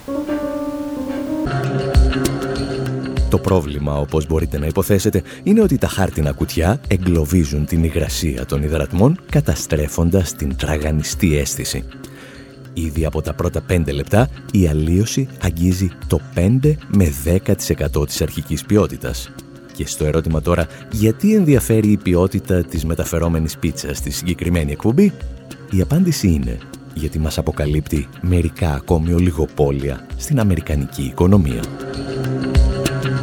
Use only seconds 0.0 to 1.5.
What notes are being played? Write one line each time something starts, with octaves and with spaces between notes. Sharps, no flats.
C#4
D4
D4
C#4
C4
C#4
D4
D#4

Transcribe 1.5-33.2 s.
Το πρόβλημα, όπως μπορείτε να υποθέσετε, είναι ότι τα χάρτινα κουτιά εγκλωβίζουν την υγρασία των υδρατμών, καταστρέφοντας την τραγανιστή αίσθηση. Ήδη από τα πρώτα 5 λεπτά η αλλίωση αγγίζει το 5 με 10% της αρχικής ποιότητας. Και στο ερώτημα τώρα, γιατί ενδιαφέρει η ποιότητα της μεταφερόμενης πίτσας στη συγκεκριμένη εκπομπή, η απάντηση είναι γιατί μας αποκαλύπτει μερικά ακόμη ολιγοπόλια στην αμερικανική οικονομία.